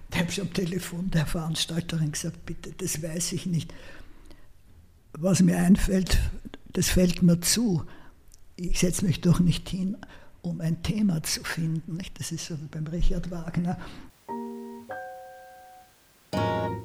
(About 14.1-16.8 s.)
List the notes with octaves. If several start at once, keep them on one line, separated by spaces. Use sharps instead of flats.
A#3 G4 A#5
C5 F#5 G6
A1 F2 F#3 G#3 C#4 A#4 A#5